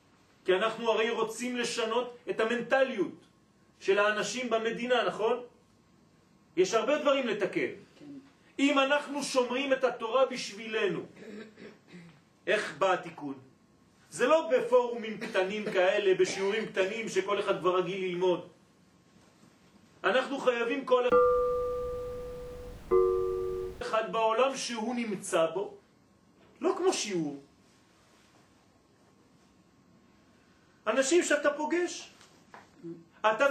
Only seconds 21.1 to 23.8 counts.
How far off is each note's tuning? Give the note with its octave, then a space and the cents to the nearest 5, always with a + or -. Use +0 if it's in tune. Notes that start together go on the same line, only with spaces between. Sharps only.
B4 +0 D6 +20
F#4 +0 A#4 +0 D6 +10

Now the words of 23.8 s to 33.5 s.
אחד בעולם שהוא נמצא בו, לא כמו שיעור. אנשים שאתה פוגש, אתה